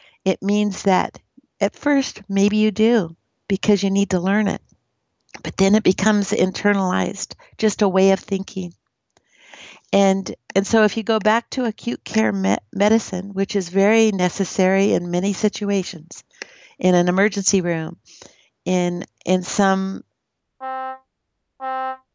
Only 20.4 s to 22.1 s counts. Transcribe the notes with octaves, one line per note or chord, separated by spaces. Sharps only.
C4
C4